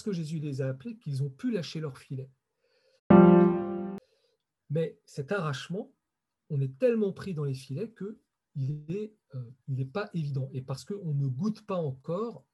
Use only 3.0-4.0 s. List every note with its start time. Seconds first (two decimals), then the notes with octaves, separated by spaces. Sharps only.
3.10 F3 G3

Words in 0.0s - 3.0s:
que Jésus les a appelés qu'ils ont pu lâcher leur filet.